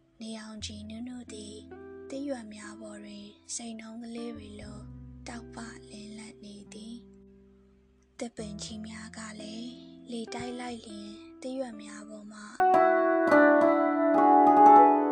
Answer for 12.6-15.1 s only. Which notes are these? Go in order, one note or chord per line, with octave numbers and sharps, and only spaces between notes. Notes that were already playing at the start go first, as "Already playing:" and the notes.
Already playing: F#4
E4
D4 E4
E4
F#4 G#4
G#4
G#4
A4
B4